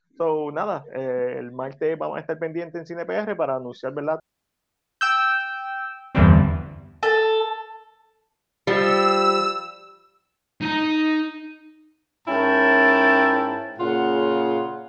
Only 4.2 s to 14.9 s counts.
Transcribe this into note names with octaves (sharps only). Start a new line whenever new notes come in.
G5 E6 G6
E2 G2 D3 E3 G3 C4
A4
F3 G3 E6
D#4 A#5
G#2 C#4 E4 A#4 G5 A5
A#2 C#3 F4 F#5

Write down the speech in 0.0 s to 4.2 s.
So, nada, eh, el martes vamos a estar pendientes en CinePR para anunciar, ¿verdad?